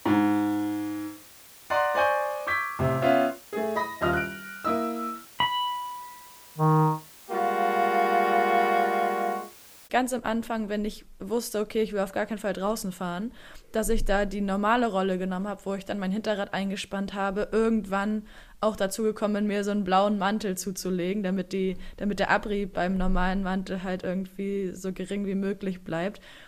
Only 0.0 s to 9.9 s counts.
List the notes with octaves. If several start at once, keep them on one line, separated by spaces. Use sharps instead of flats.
G#2
D5 D#5 F#5 A#5 C6 F#6
C5 D5 D#5 G#5 C#6 G6
C#6 D6 E6 G6 G#6 B6
A1 C3 E5
B3 C#4 F4 E5 F5
A3 G#4
D#5 B5 A#6
D#1 F4 D#5 F6
F#6 D7
A#3 E4 D#5 E6
B5
D#3
G3 G#3 A#3 F4 F#4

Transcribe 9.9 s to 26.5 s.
ganz am Anfang, wenn ich wusste, okay, ich will auf gar keinen Fall draußen fahren, dass ich da die normale Rolle genommen habe, wo ich dann mein Hinterrad eingespannt habe, irgendwann auch dazu gekommen mir so einen blauen Mantel zuzulegen, damit, die, damit der Abrieb beim normalen Mantel halt irgendwie so gering wie möglich bleibt.